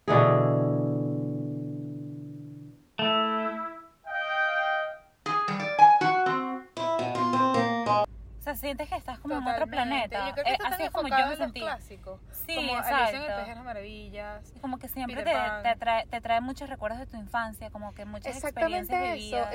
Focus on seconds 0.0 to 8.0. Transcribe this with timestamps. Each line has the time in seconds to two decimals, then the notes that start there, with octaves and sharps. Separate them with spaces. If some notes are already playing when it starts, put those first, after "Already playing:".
0.08 B2 D3 E3 G#4
2.99 A3 E4
4.06 D#5 F5 G5
5.26 G#4
5.48 G3
5.60 D5
5.79 G#5
6.01 F#4
6.26 C4
6.77 E4
6.99 B2
7.15 F4
7.33 C4
7.54 A#3
7.86 G#3